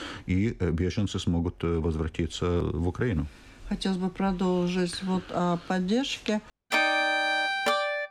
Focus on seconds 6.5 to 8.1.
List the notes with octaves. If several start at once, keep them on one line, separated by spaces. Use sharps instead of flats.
D#4 D5 G5 D6
D5 D6